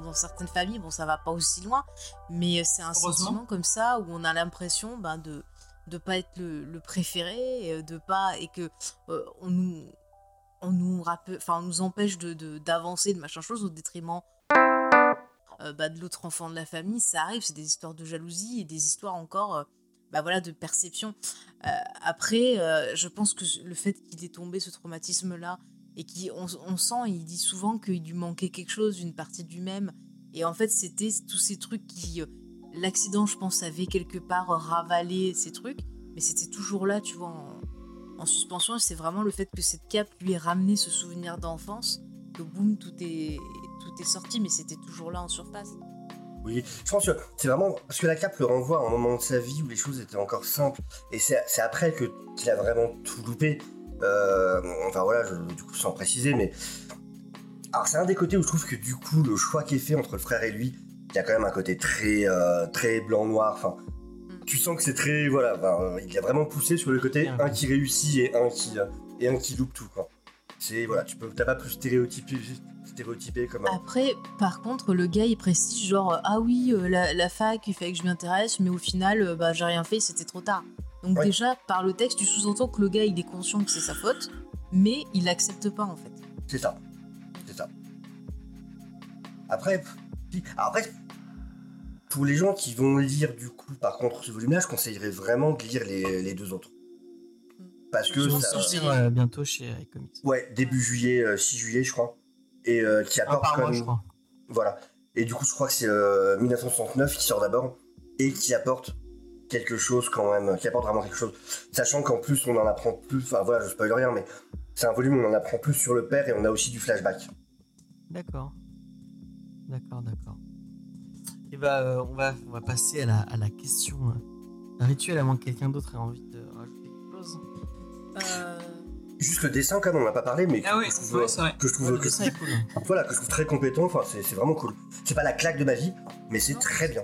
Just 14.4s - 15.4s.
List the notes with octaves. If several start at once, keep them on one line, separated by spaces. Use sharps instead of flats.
D4
C4 E4
B3 D4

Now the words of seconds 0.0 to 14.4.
dans certaines familles. Bon, ça va pas aussi loin, mais c'est un sentiment comme ça où on a l'impression ben, de de pas être le, le préféré, euh, de pas et que euh, on nous on nous rappelle, enfin on nous empêche de de- d'avancer de, machin chose au détriment